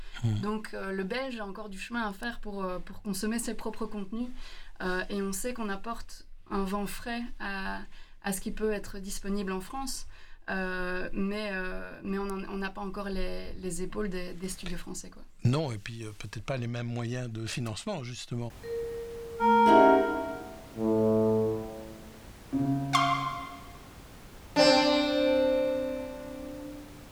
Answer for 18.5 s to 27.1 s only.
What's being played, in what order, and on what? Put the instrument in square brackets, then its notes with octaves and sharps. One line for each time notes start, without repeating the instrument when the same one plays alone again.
[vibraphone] A#4
[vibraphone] A3 [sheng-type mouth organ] A#4
[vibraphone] C#4 G4 F#5 [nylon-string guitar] D#4 E4 G#4
[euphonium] A2
[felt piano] C#3
[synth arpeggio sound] F5 C6
[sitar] C4 D4